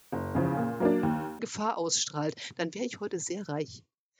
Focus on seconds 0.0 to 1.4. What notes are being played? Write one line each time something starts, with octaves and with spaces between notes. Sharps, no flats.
F#1
E2 C#3 F3
A#2
F#3 A#3 D4
D#2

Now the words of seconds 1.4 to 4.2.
Gefahr ausstrahlt, dann wäre ich heute sehr reich.